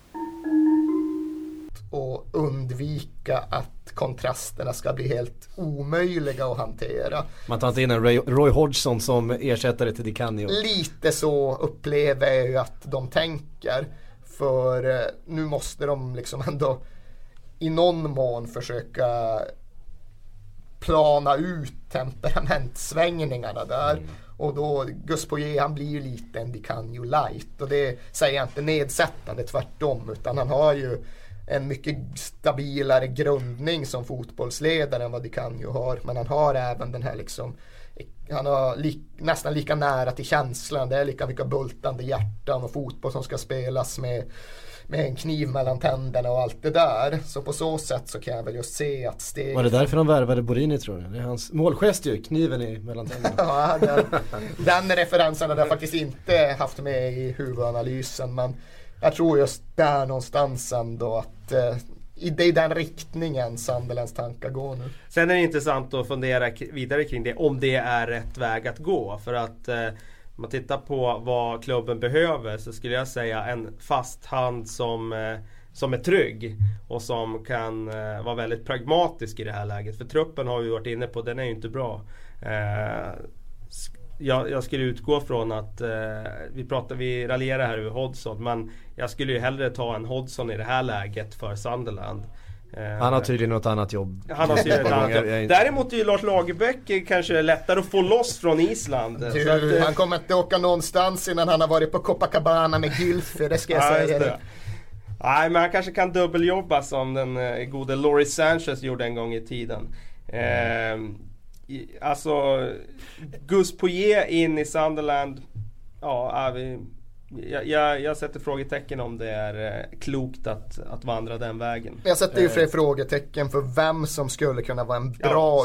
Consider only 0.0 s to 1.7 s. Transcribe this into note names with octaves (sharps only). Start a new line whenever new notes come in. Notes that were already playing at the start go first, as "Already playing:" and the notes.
E4
D#4
E4
F#4